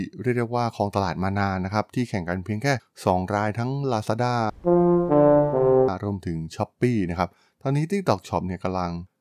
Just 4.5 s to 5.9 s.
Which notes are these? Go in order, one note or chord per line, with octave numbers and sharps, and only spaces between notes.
F3
D3
C3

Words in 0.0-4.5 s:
เรียกได้ว่าครองตลาดมานานนะครับ ที่แข่งกันเพียงแค่ 2 รายทั้ง Lazada